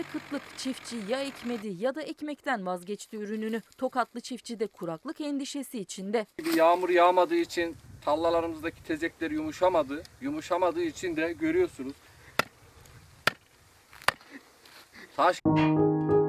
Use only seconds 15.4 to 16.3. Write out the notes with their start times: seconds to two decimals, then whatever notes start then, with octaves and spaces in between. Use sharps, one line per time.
15.45 D#3
15.76 G#4
16.09 G#4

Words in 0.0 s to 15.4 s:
kıtlık. Çiftçi ya ekmedi ya da ekmekten vazgeçti ürününü. Tokatlı çiftçi de kuraklık endişesi içinde. Yağmur yağmadığı için tarlalarımızdaki tezekler yumuşamadı. Yumuşamadığı için de görüyorsunuz. Taş